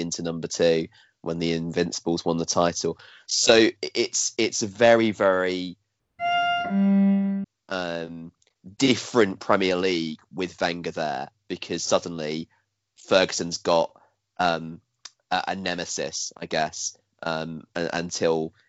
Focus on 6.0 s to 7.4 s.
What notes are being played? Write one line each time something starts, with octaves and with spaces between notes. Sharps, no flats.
F5
G3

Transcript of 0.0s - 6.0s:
into number two when the Invincibles won the title. So it's it's a very very